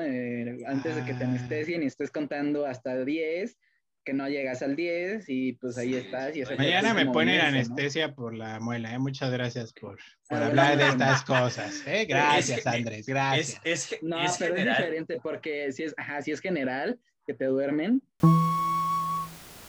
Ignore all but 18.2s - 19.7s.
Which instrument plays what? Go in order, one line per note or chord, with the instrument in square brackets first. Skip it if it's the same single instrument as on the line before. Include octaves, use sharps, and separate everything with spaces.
[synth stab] E3 [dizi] C#6